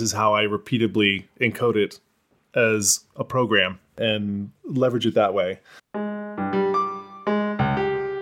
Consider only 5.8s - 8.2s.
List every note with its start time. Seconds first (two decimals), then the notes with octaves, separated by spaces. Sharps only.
5.94 G#3
6.38 G2
6.53 G3
6.74 D6
7.27 G#3
7.59 C#2
7.77 G4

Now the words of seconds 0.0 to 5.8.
is how I repeatedly encode it as a program and leverage it that way.